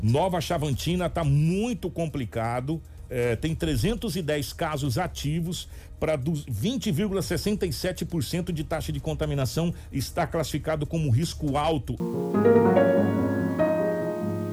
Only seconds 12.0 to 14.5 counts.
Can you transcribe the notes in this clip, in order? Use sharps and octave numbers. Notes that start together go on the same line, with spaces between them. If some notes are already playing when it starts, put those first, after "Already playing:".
Already playing: F3 A#3
C#3
G#2 G#3 G#4
A#3 A#4
F3 A#3 A#4
F#3 F#4
A#3 C#4 C#5
G#2
F2
F3
F3 D#4 D#5
G#3
F3
G#2